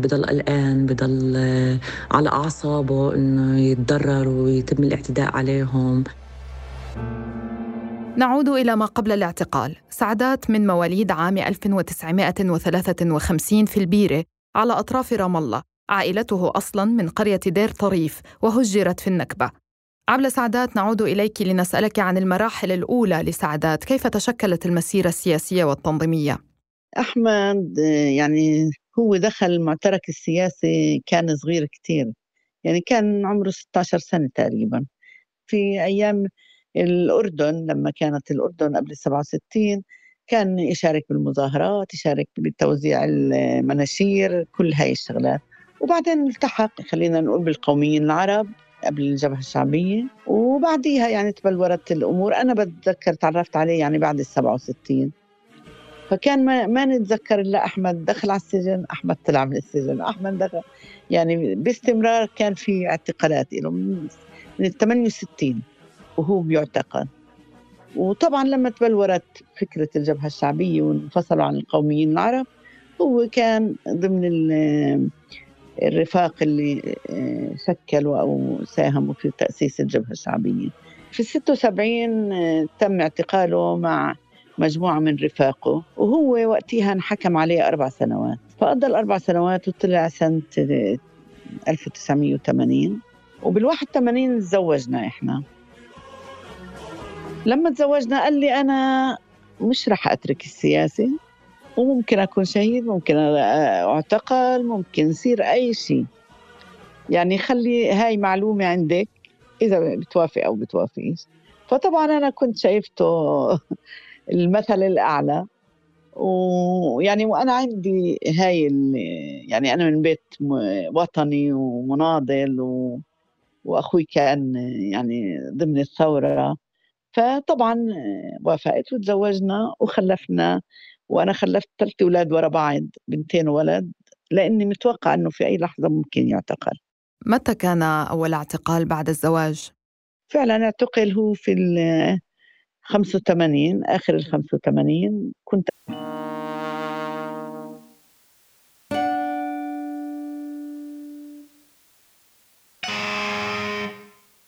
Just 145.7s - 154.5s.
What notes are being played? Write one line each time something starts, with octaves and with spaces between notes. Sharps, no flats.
D#3 A#3 D4 F#5
D4 F#5
G#3 F#5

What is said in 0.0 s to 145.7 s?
بضل قلقان بضل آه، على أعصابه إنه يتضرر ويتم الاعتداء عليهم. نعود إلى ما قبل الاعتقال. سعدات من مواليد عام 1953 في البيرة على أطراف رام الله. عائلته أصلا من قرية دير طريف وهجرت في النكبة. عبلة سعدات نعود إليك لنسألك عن المراحل الأولى لسعدات كيف تشكلت المسيرة السياسية والتنظيمية؟ أحمد يعني هو دخل المعترك السياسي كان صغير كتير. يعني كان عمره 16 سنة تقريبا. في أيام الأردن لما كانت الأردن قبل 67 كان يشارك بالمظاهرات يشارك بتوزيع المناشير كل هاي الشغلات. وبعدين التحق خلينا نقول بالقوميين العرب. قبل الجبهة الشعبية. وبعديها يعني تبلورت الأمور. أنا بتذكر تعرفت عليه يعني بعد ال 67 فكان ما, ما نتذكر إلا أحمد دخل على السجن. أحمد طلع من السجن. أحمد دخل. يعني باستمرار كان في اعتقالات له من, ال 68 وهو بيعتقل وطبعا لما تبلورت فكرة الجبهة الشعبية وانفصلوا عن القوميين العرب هو كان ضمن الرفاق اللي آه، شكلوا أو ساهموا في تأسيس الجبهة الشعبية. في 76 آه، تم اعتقاله مع مجموعة من رفاقه وهو وقتها انحكم عليه أربع سنوات. فقضى الأربع سنوات وطلع سنة 1980 وبال 81 تزوجنا إحنا. لما تزوجنا قال لي أنا مش رح أترك السياسة. وممكن أكون شهيد ممكن أعتقل ممكن يصير أي شيء. يعني خلي هاي معلومة عندك إذا بتوافق أو بتوافقيش. فطبعا أنا كنت شايفته المثل الأعلى. ويعني وأنا عندي هاي يعني أنا من بيت وطني ومناضل و... وأخوي كان يعني ضمن الثورة. فطبعا وافقت وتزوجنا وخلفنا. وأنا خلفت ثلاث أولاد ورا بعض بنتين وولد لأني متوقع إنه في أي لحظة ممكن يعتقل. متى كان أول اعتقال بعد الزواج؟ فعلا اعتقل هو في ال 85 آخر ال 85 كنت